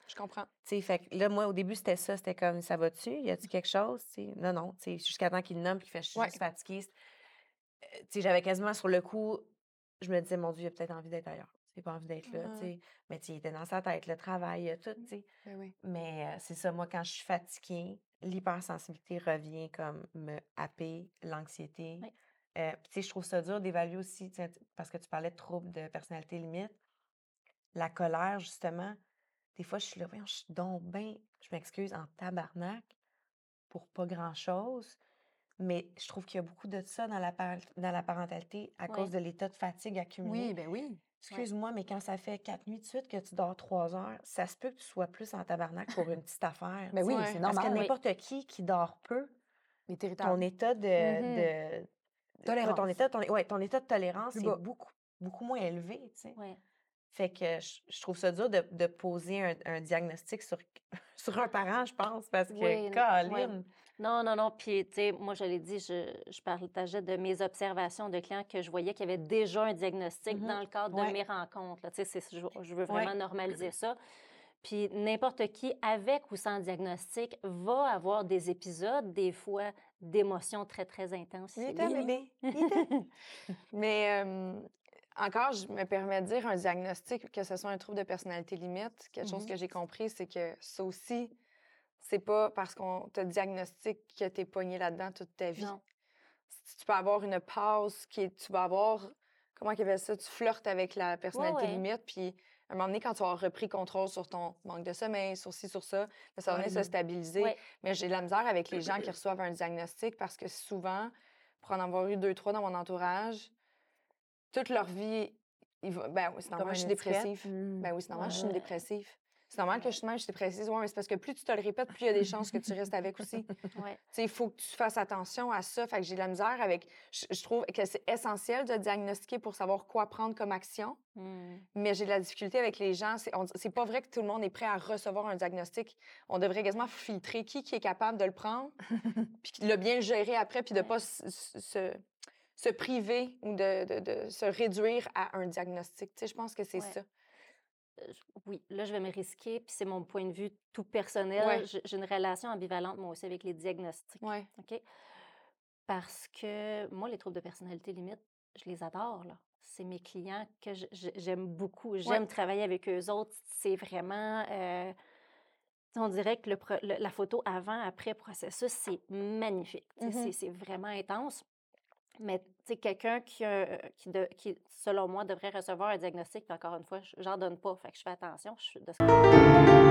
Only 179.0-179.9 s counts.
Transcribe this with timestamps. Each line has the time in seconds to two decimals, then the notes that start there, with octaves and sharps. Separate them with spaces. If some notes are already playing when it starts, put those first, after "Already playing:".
Already playing: A1 A2 E3 E5
179.08 A#4
179.24 G4
179.32 D2 C#3 E3 A4
179.54 F4
179.67 G4